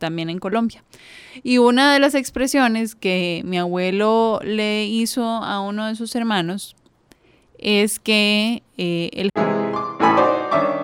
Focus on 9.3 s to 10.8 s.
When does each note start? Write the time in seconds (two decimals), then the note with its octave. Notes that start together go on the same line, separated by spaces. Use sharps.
9.36 C3 E3 G#3 E4 G#4
9.73 C6 D6
10.00 A1 A2 E3 A4 G#5 B5
10.17 D#4 F#4 C5 D5 G#5
10.51 D#3 C#4 D4 E5 C#6 D6